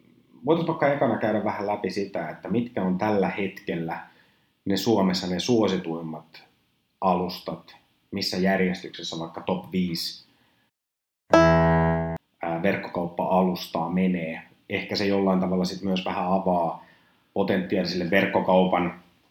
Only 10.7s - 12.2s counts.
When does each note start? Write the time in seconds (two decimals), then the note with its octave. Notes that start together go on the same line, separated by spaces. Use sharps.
11.33 E2 E4